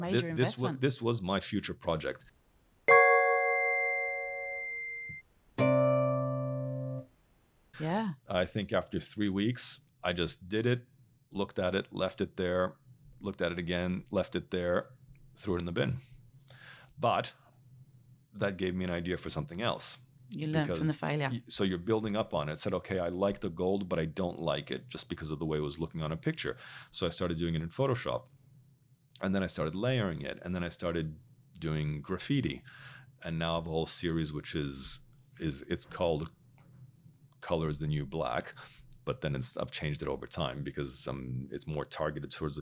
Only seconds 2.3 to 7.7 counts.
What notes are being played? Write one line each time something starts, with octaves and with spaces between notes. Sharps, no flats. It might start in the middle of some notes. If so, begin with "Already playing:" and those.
A#4 C#5 F#5 C#6 G#6 C7
C3 D5